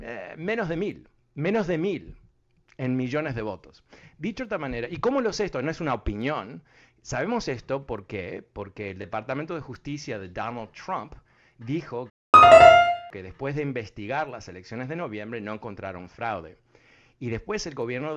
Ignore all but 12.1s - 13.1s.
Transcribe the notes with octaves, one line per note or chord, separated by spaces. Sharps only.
D#6
F5
E5
F5